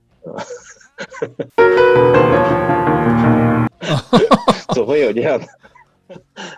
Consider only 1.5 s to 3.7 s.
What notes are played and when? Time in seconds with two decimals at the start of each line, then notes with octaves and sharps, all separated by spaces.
1.58 F#3 A#4
1.76 F#3 B4
1.95 E1 B4
2.14 D#2 C5
2.32 F3 C#5
2.50 F3
2.69 F3
2.87 D#2
3.06 A#2
3.24 B1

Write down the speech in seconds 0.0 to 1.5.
啊，